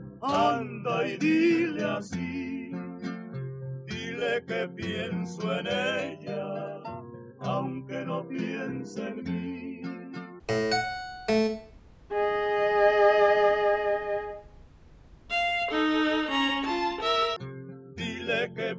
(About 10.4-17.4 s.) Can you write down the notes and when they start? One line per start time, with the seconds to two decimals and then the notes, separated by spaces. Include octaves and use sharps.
10.49 A2
10.72 F#5
11.29 A3
12.12 G#4 D#5
15.30 F5
15.72 D#4 A4
16.29 C#4 A#5
16.64 F4 A5
17.01 A#4 E5